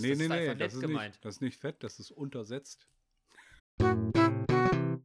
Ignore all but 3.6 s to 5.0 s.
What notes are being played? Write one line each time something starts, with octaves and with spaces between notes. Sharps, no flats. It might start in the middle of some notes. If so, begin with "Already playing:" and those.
F#2 A2 F#4
A2 C3 E4
B2 D3 F#4
F#3
C3 E3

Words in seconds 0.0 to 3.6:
Nee, das nee, ist nee, einfach das nett ist, gemeint. nicht, das ist nicht fett, das ist untersetzt.